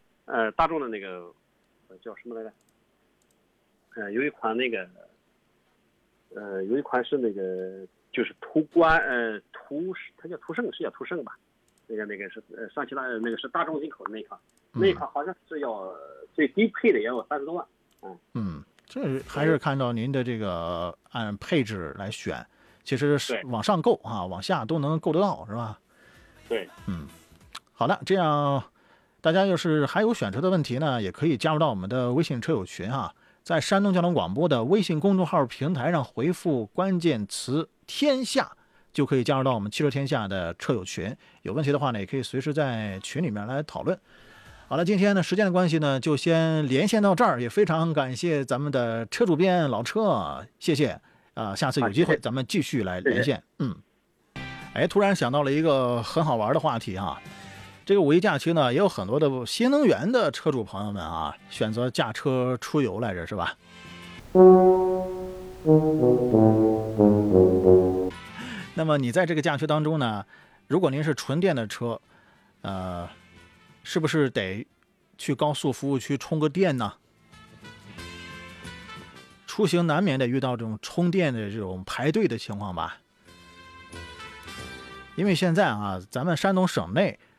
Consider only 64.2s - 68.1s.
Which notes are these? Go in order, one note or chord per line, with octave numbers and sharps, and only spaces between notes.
F#3
D#3
B2
A2
G#2
F#2
F#2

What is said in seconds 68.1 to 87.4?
那么你在这个假期当中呢，如果您是纯电的车，呃，是不是得去高速服务区充个电呢？出行难免得遇到这种充电的这种排队的情况吧？因为现在啊，咱们山东省内。